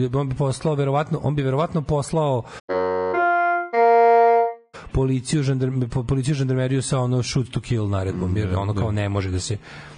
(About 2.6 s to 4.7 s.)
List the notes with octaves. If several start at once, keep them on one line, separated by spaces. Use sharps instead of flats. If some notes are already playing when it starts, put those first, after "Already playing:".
F#2
F4
A#3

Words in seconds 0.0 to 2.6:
on bi poslao verovatno on bi verovatno poslao